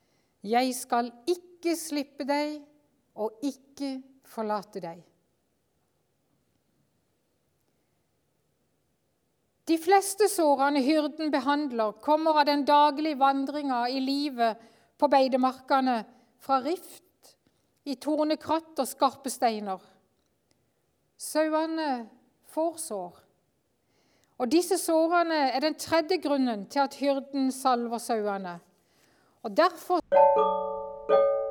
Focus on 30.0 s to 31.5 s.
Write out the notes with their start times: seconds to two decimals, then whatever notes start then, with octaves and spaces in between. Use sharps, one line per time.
30.12 C#5 D5 F#5 A5
30.36 A4 D6
31.09 A4 C#5 D#5 G5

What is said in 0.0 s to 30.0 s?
Jeg skal ikke slippe deg og ikke forlate deg. De fleste sårene hyrden behandler, kommer av den daglige vandringa i livet på beidemarkene fra rift, i tornekratt og skarpe steiner. Sauene får sår. Og Disse sårene er den tredje grunnen til at hyrden salver sauene. Og Derfor